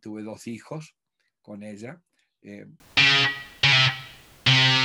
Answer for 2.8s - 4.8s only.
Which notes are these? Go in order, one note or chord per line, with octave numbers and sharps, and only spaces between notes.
C#3
C#3
C3
C3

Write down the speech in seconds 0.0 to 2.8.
tuve dos hijos con ella. Eh,